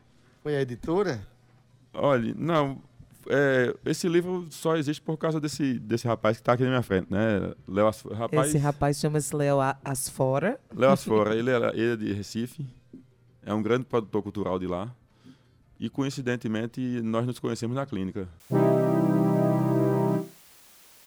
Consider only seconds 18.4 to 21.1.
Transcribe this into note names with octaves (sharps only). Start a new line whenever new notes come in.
C3 E3 G3 D#4 E4 G4